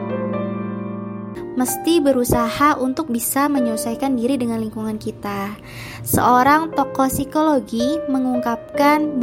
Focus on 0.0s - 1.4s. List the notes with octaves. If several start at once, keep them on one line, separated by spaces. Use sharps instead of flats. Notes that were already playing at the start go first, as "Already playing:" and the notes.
Already playing: A2 G3 F4 D5
C5
D5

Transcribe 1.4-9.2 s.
mesti berusaha untuk bisa menyelesaikan diri dengan lingkungan kita. Seorang tokoh psikologi mengungkapkan